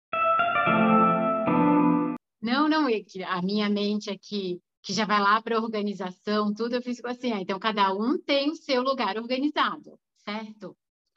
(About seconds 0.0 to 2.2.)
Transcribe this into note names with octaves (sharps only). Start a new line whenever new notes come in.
E5
F5
D5
F3 A3 C4 E5
F3 B3 D4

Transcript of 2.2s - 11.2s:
Não, não, é a minha mente aqui que já vai lá para a organização, tudo, eu fiz assim, ah, então cada um tem o seu lugar organizado, certo?